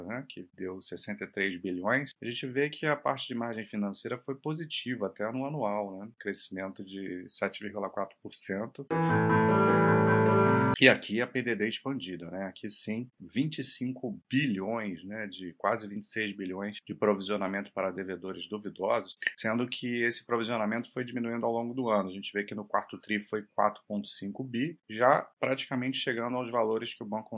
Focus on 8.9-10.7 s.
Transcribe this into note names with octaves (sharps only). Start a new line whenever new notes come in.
E3
A2
A2
G3
E3
A2
A2
G3
C3